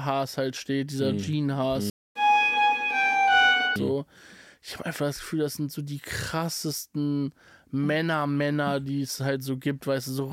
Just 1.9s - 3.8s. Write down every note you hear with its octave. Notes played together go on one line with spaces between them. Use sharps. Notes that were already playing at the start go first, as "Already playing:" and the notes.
G#5
G#5
G5
F#5